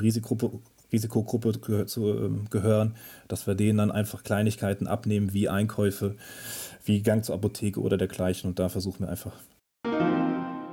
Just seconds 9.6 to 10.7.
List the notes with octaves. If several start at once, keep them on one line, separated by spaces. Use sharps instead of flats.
A#3
D#4
F3
C4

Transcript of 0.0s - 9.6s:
Risikogruppe, Risikogruppe zu, ähm, gehören, dass wir denen dann einfach Kleinigkeiten abnehmen, wie Einkäufe, wie Gang zur Apotheke oder dergleichen. Und da versuchen wir einfach